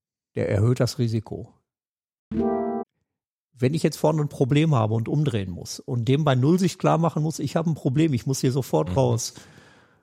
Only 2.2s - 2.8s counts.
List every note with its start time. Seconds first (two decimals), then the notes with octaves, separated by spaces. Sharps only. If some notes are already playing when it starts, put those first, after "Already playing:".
2.32 A3
2.34 E4
2.37 A#3
2.39 G4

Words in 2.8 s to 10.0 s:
Wenn ich jetzt vorne ein Problem habe und umdrehen muss und dem bei Null sich klar machen muss, ich habe ein Problem, ich muss hier sofort mhm. raus.